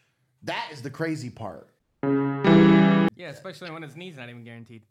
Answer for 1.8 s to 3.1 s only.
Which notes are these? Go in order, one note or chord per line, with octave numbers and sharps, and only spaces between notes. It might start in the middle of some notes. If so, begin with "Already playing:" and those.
C#3
E3 G3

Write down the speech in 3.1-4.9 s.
Yeah, especially when his knee's not even guaranteed.